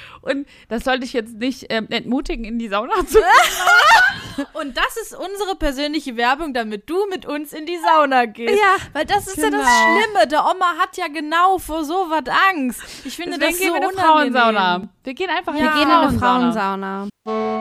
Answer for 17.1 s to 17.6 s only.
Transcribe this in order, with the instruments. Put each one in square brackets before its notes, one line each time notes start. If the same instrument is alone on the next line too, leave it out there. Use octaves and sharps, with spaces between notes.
[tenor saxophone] A3 [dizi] F#5